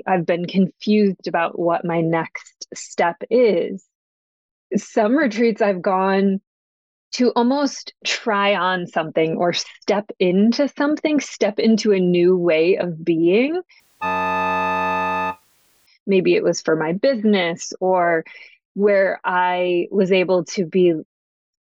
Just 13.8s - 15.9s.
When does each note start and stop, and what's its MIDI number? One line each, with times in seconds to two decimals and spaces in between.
14.02 15.30 42
14.02 15.30 81
14.02 15.30 87